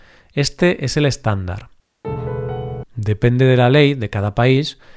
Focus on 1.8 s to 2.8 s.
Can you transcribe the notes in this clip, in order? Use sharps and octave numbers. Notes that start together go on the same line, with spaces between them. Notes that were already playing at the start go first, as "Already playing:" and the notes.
E1 D2 C#3 G#3 A4
B4
F#5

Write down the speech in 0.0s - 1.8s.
Este es el estándar.